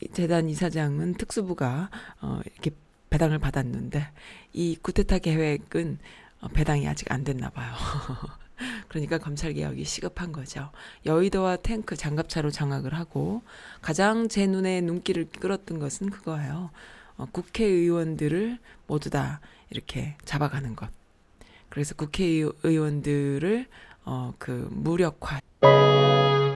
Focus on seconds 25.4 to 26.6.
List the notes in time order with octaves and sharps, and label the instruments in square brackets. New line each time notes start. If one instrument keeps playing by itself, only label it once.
[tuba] B1 [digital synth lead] C#3 [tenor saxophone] G#4 [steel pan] C#5 D#5 B5